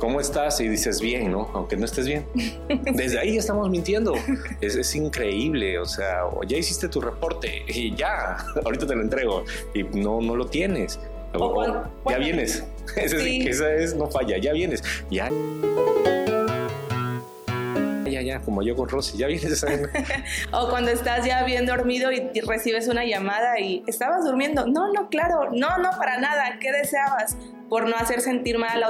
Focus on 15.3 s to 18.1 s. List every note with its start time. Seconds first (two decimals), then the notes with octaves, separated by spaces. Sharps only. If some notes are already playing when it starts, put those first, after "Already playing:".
Already playing: D#3 A4
15.63 G#4
15.77 B4
15.87 A4
15.96 G#4
16.05 C#4 F#4
16.27 A3
16.48 B2
16.69 C#3
16.90 B2
17.48 B2
17.75 G#3 C#4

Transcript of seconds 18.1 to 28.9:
ya, ya, como yo con Rosy, ya vienes. o cuando estás ya bien dormido y recibes una llamada y estabas durmiendo. No, no, claro, no, no, para nada. ¿Qué deseabas? Por no hacer sentir mal a la